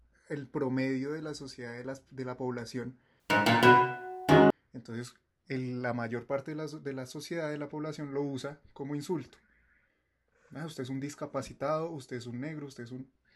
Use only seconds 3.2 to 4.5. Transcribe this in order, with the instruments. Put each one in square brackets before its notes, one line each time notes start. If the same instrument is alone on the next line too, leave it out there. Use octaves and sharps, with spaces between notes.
[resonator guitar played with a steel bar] G#2
A#2
B2
[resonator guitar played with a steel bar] D#3 [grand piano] G#3 C#4 F#4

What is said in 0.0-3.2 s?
el promedio de la sociedad, de, las- de la población.